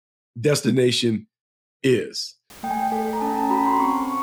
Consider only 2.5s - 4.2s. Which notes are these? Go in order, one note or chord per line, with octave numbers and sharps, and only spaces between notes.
A3 G5
G#5
G5
A4 G#5
A#5
C#4 A5
A#5
F#4 B5
C6
C4 C#6